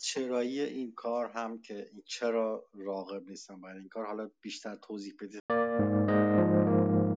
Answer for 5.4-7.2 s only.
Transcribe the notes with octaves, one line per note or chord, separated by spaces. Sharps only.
A#3 D5
G#2
G#2 D#5
F3
A#3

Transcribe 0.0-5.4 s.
چرایی این کار هم که چرا راغب نیستم برای این کار حالا بیشتر توضیح بدید